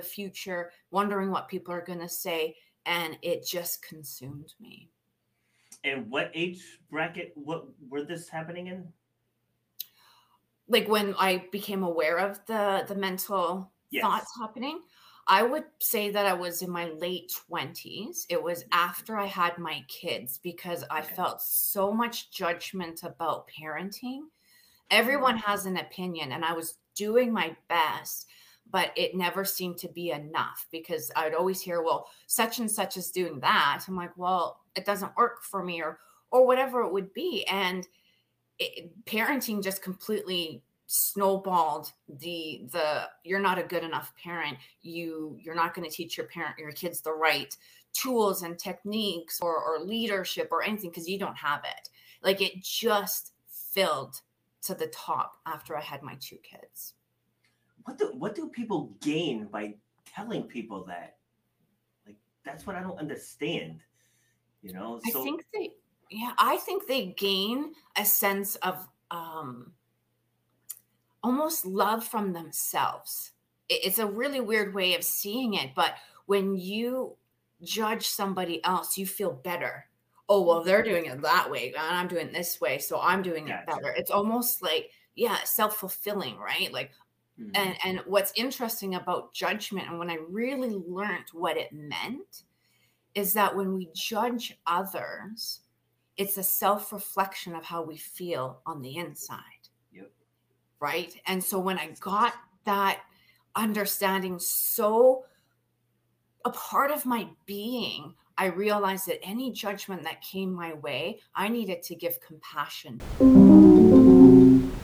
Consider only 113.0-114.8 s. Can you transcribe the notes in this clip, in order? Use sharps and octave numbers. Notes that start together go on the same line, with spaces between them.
C4
G3
D#4
F#3
A2
C4
F#3
C3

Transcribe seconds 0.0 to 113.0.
future, wondering what people are going to say. And it just consumed me. And what age bracket, what were this happening in? Like when I became aware of the the mental yes. thoughts happening, I would say that I was in my late 20s. It was after I had my kids because I okay. felt so much judgment about parenting. Everyone mm. has an opinion, and I was doing my best but it never seemed to be enough because I'd always hear, well, such and such is doing that. I'm like, well, it doesn't work for me or or whatever it would be. And it, parenting just completely snowballed the the you're not a good enough parent. You you're not going to teach your parent your kids the right tools and techniques or or leadership or anything because you don't have it. Like it just filled to the top after I had my two kids. What do what do people gain by telling people that? Like that's what I don't understand. You know, so- I think they yeah, I think they gain a sense of um almost love from themselves. It's a really weird way of seeing it, but when you judge somebody else, you feel better oh well they're doing it that way and i'm doing this way so i'm doing gotcha. it better. It's almost like yeah self-fulfilling right? Like mm-hmm. and and what's interesting about judgment and when i really learned what it meant is that when we judge others it's a self-reflection of how we feel on the inside. Yep. Right? And so when i got that understanding so a part of my being I realized that any judgment that came my way, I needed to give compassion